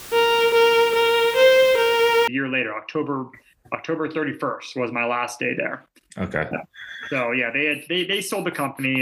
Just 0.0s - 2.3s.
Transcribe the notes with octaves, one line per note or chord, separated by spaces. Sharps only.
A#4
A#4
A#4
C5
A#4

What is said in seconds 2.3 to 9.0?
year later. October October 31st was my last day there. Okay. So yeah, they had they they sold the company,